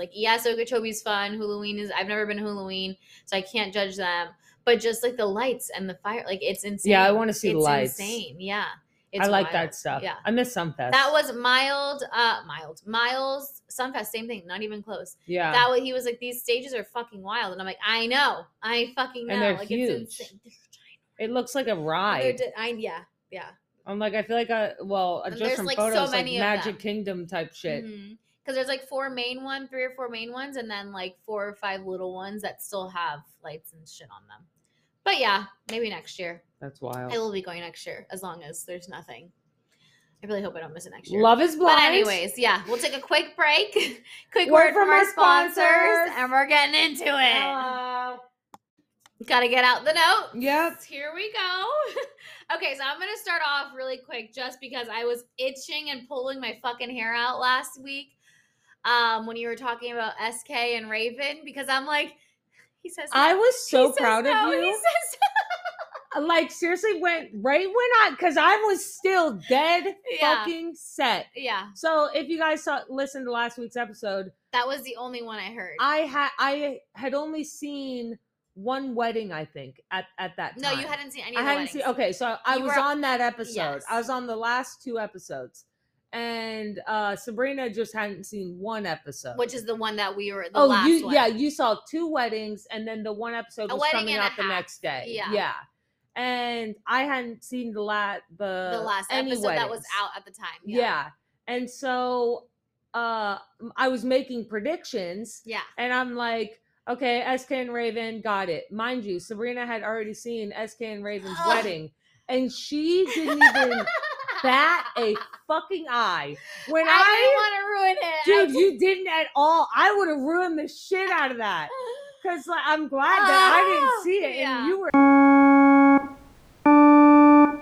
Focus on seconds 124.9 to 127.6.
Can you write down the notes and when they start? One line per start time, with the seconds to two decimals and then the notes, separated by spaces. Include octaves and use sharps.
124.94 C#4
126.66 D4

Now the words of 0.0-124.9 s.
Like yes, Okeechobee's fun. Hulaween is. I've never been to Hulaween, so I can't judge them. But just like the lights and the fire, like it's insane. Yeah, I want to see the it's lights. insane. Yeah, I like wild. that stuff. Yeah. I miss Sunfest. That was mild, uh, mild, Miles Sunfest, same thing, not even close. yeah. That was he was like, these stages are fucking wild, and I'm like, I know, I fucking know, And they're like huge. it's insane. it looks like a ride. di- I yeah, yeah, I'm like, I feel like I well, uh, And just there's, from like, so photos, like many of Magic. Kingdom type shit. Because there's like four main one, three or four main ones, and then like four or five little ones that still have lights and shit on them. But yeah, maybe next year. That's wild. I will be going next year as long as there's nothing. I really hope I don't miss it next year. Love is blind. But anyways, yeah, we'll take a quick break. quick Word word, from, from our sponsors, sponsors. and we're getting into it. Hello. Got to get out the note. Yes. Here we go. okay, so I'm gonna start off really quick, just because I was itching and pulling my fucking hair out last week. Um, when you were talking about SK and Raven, because I'm like, he says I no. was He so says proud no, of He you. says uh, Like seriously, when right when I because I was still dead Yeah. fucking set. yeah, So if you guys saw listened to last week's episode, that was the only one I heard. I had I had only seen one wedding, I think, at at that time no, you hadn't seen any. I hadn't seen. Okay, so I You was were- on that episode. Yes. I was on the last two episodes, and uh Sabrina just hadn't seen one episode. which is the one that we were the oh, last you yeah, you saw two weddings, and then the one episode was coming out the half. next day. Yeah. yeah. And I hadn't seen the last the the last episode that was out at the time. Yeah. Yeah. and so uh I was making predictions, Yeah. and I'm like. Okay, SK and Raven got it. Mind you, Sabrina had already seen SK and Raven's Ugh. wedding, and she didn't even bat a fucking eye. When I, I, didn't want to ruin it. dude, you didn't at all. I would have ruined the shit out of that. Cause like, I'm glad that I didn't see it, yeah. and you were